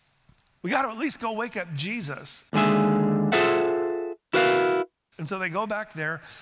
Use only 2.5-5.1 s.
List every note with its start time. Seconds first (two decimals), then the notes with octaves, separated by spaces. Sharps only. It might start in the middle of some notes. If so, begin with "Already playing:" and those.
2.53 D#2 D3 G#3 G#4 E5
3.32 F4 G#4 A4 C5 E5 F#5
4.33 E4 F#4 A#4 B4 D#5 F5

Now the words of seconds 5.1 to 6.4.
And so they go back there